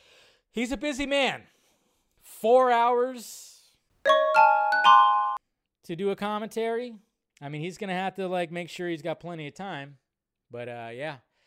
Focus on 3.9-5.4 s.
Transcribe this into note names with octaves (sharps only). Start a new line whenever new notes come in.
C#5 D#5 C#6
G#5 A5 F6
F#6
G#5 A#5 C6 D6 F#6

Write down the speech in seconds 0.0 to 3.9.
He's a busy man. Four hours